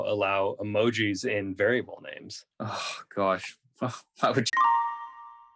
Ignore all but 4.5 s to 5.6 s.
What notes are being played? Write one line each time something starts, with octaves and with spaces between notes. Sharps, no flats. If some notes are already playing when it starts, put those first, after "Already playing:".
A#5 C6 D6 A#6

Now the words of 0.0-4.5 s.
allow emojis in variable names. oh gosh, why would